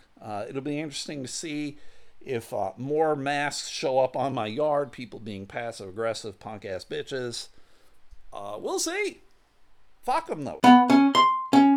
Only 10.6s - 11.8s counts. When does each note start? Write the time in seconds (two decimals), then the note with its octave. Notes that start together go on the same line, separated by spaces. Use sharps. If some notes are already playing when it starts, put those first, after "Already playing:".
10.64 B3
10.90 C#4
11.15 C6
11.53 C#4